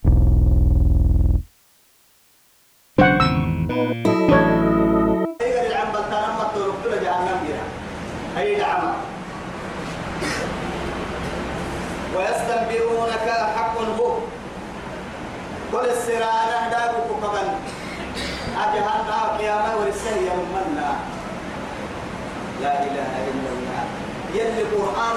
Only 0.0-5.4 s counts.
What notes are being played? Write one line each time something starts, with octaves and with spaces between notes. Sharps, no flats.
E1 B1
E1 C#3 F#3 D4 C5 F#5 C#6
G#1 E2 B2 E6
A#2 B3 D#4 B4
F#3 E4 A4 D#5
A1 E3 D4 C#5